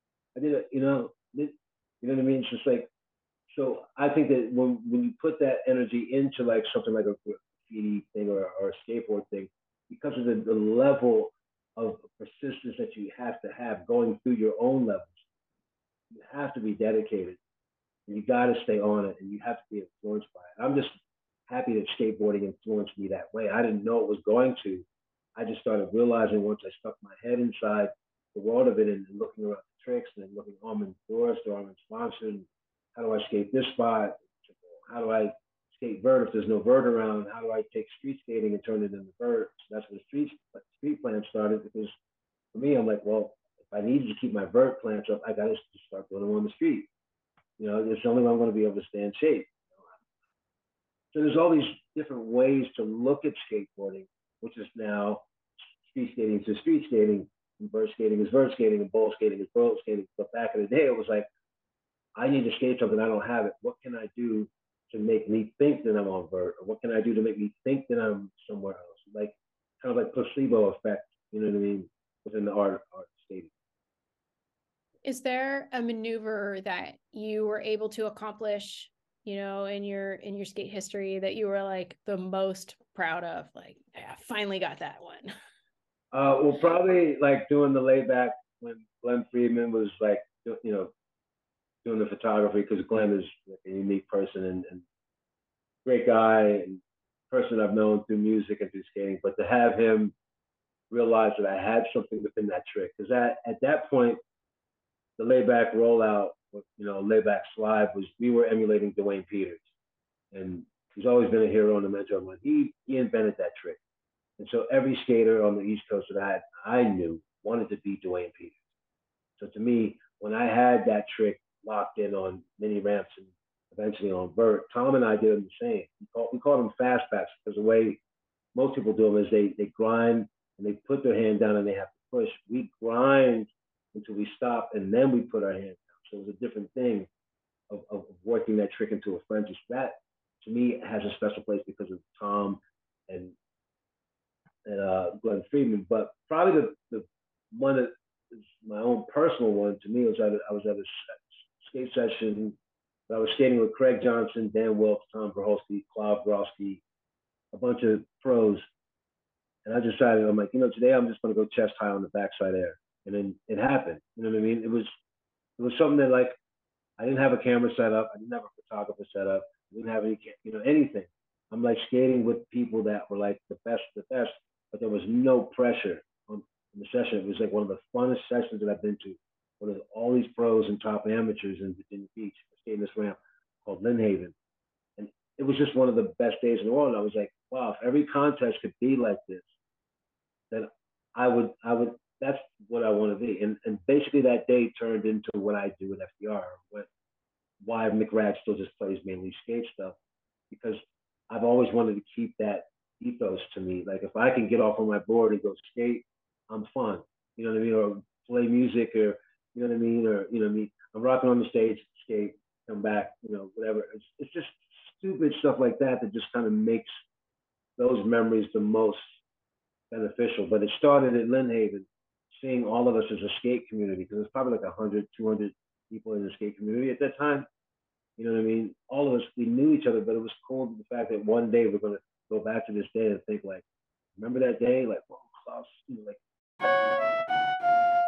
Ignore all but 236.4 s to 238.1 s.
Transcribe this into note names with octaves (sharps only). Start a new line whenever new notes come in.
C#5 F#5
E5
F#5
F5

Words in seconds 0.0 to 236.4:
I did it, you know, it, you know what I mean? It's just like so I think that when when you put that energy into like something like a graffiti thing or, or a skateboard thing, because of the, the level of persistence that you have to have going through your own levels, you have to be dedicated. You got to stay on it, and you have to be influenced by it. I'm just happy that skateboarding influenced me that way. I didn't know it was going to. I just started realizing once I stuck my head inside the world of it and looking around the tricks and then looking, oh, I'm endorsed or I'm sponsored how do I skate this spot? How do I skate vert if there's no vert around? How do I take street skating and turn it into vert? So that's when street street plant started because for me, I'm like, well, if I needed to keep my vert plants up, I got to start doing them on the street. You know, it's the only way I'm going to be able to stay in shape. So there's all these different ways to look at skateboarding, which is now street skating to street skating, and vert skating is vert skating, and bowl skating is bowl skating. But back in the day, it was like I need to skate something, I don't have it. What can I do to make me think that I'm on vert? Or what can I do to make me think that I'm somewhere else? Like kind of like placebo effect, you know what I mean, within the art art skating. Is there a maneuver that you were able to accomplish, you know, in your in your skate history that you were like the most proud of? Like, yeah, I finally got that one. Uh, well, probably like doing the layback when Glen Friedman was like, you know, doing the photography because Glen is like a unique person and, and great guy and person I've known through music and through skating. But to have him realize that I had something within that trick, because at, at that point, the layback rollout, you know, layback slide was we were emulating Duane Peters, and he's always been a hero and a mentor mine. He he invented that trick, and so every skater on the East Coast that I had, I knew wanted to be Duane Peters. So to me, when I had that trick locked in on mini ramps and eventually on vert. Tom and I did them the same. We call, we call them fastbacks because the way most people do them is they, they grind and they put their hand down and they have to push. We grind until we stop and then we put our hand down. So it was a different thing of, of working that trick into a frenzy. That to me has a special place because of Tom and and uh, Glen Friedman. But probably the, the one that is my own personal one to me was I, I was at a skate session. I was skating with Craig Johnson, Dan Wilkes, Tom Verholsky, Brosky, a bunch of pros. And I decided, I'm like, you know, today I'm just going to go chest high on the backside air. And then it happened. You know what I mean? It was, it was something that like, I didn't have a camera set up. I didn't have a photographer set up. I didn't have any, you know, anything. I'm like skating with people that were like the best, the best, but there was no pressure on the session. It was like one of the funnest sessions that I've been to One with all these pros and top amateurs in Virginia Beach, skating this ramp called Lynnhaven. And it was just one of the best days in the world. I was like, wow, if every contest could be like this, then I would, I would, that's what I want to be. And, and basically that day turned into what I do at FDR, what, why McRad still just plays mainly skate stuff, because I've always wanted to keep that ethos to me. Like if I can get off on my board and go skate, I'm fun. You know what I mean? Or play music or you know what I mean? Or, you know, me, I'm rocking on the stage, skate, come back, you know, whatever. It's, it's just stupid stuff like that that just kind of makes those memories the most beneficial. But it started at Lynnhaven, seeing all of us as a skate community, because there's probably like 100, 200 people in the skate community at that time. You know what I mean? All of us, we knew each other, but it was cool to the fact that one day we're going to go back to this day and think like, remember that day? Like, well, Klaus, you know, like